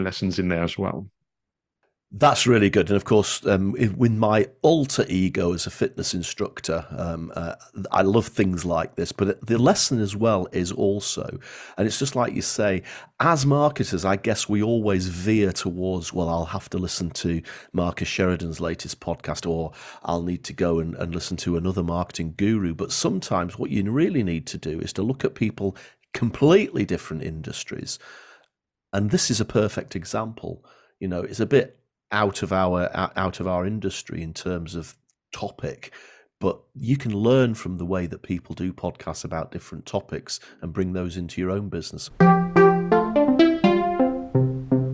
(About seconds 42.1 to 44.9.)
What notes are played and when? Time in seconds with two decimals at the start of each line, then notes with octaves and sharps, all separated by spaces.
42.20 F3 G4
42.56 F3 G4
42.92 A3 F4
43.16 D4
43.28 C4
43.39 E4
43.64 G3 F4
43.99 C4
44.35 C3
44.72 C3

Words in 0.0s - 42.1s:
lessons in there as well. That's really good. And of course, um, with my alter ego as a fitness instructor, um, uh, I love things like this. But the lesson as well is also, and it's just like you say, as marketers, I guess we always veer towards, well, I'll have to listen to Marcus Sheridan's latest podcast, or I'll need to go and, and listen to another marketing guru. But sometimes what you really need to do is to look at people completely different industries. And this is a perfect example. You know, it's a bit out of our out of our industry in terms of topic but you can learn from the way that people do podcasts about different topics and bring those into your own business.